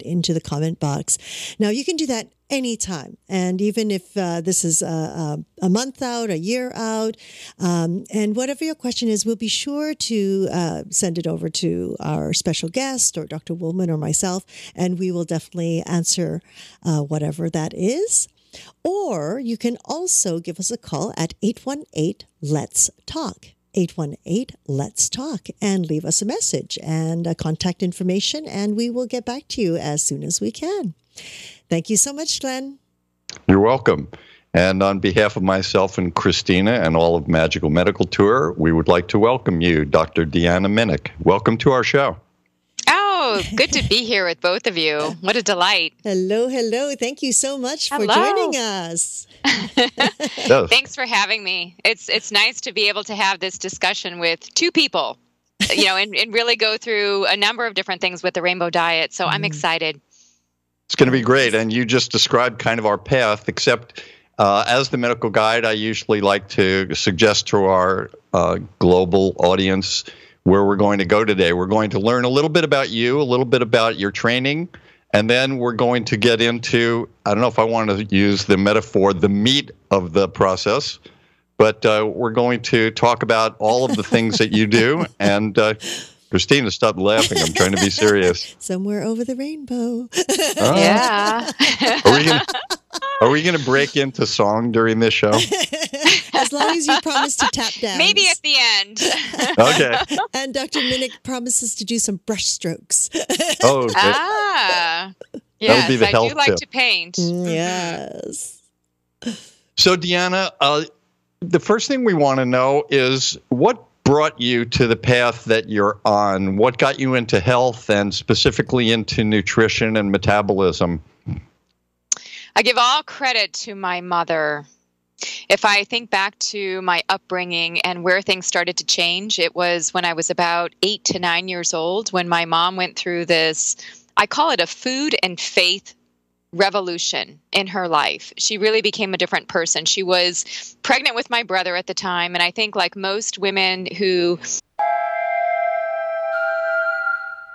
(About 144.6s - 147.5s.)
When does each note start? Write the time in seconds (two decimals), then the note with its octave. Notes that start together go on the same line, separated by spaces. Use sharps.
144.79 E5 F5 G5 G#5
146.33 F6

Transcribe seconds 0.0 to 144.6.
into the comment box. Now, you can do that anytime. And even if uh, this is a, a, a, month out, a year out, um, and whatever your question is, we'll be sure to uh, send it over to our special guest or Dr. Woolman or myself, and we will definitely answer uh, whatever that is. Or you can also give us a call at 818 Let's Talk. 818 Let's Talk and leave us a message and a contact information, and we will get back to you as soon as we can. Thank you so much, Glenn. You're welcome. And on behalf of myself and Christina and all of Magical Medical Tour, we would like to welcome you, Dr. Deanna Minich. Welcome to our show. Oh, good to be here with both of you. What a delight. Hello, hello. Thank you so much for hello. joining us. Thanks for having me. It's it's nice to be able to have this discussion with two people, you know, and, and really go through a number of different things with the rainbow diet. So mm. I'm excited. It's going to be great. And you just described kind of our path, except uh, as the medical guide, I usually like to suggest to our uh, global audience where we're going to go today. We're going to learn a little bit about you, a little bit about your training, and then we're going to get into I don't know if I want to use the metaphor, the meat of the process, but uh, we're going to talk about all of the things that you do and uh, Christina, stop laughing. I'm trying to be serious. Somewhere over the rainbow. Oh. Yeah. are we gonna are we going to break into song during this show? as long as you promise to tap down. Maybe at the end. okay. And Dr. Minich promises to do some brush strokes. oh. Okay. Ah. Yes, I do like tip. to paint. Mm, yes. So, Deanna, uh, the first thing we want to know is what brought you to the path that you're on? What got you into health and specifically into nutrition and metabolism? I give all credit to my mother. If I think back to my upbringing and where things started to change, it was when I was about eight to nine years old when my mom went through this, I call it a food and faith revolution in her life. She really became a different person. She was pregnant with my brother at the time, and I think, like most women who